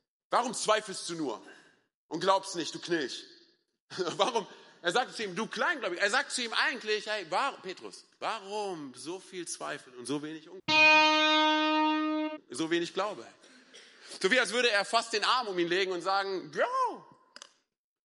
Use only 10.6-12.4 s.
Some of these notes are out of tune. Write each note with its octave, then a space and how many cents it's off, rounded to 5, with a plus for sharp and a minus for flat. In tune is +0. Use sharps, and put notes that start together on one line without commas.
D#4 -15